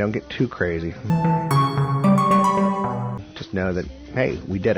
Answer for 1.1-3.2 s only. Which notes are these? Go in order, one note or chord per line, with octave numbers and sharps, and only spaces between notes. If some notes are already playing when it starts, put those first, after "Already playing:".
Already playing: E3 A5
E3
C#3 C#6
C#3
G3 D6
C#6
G3 C#6
B5
G3
B2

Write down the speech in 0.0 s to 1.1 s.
Don't get too crazy.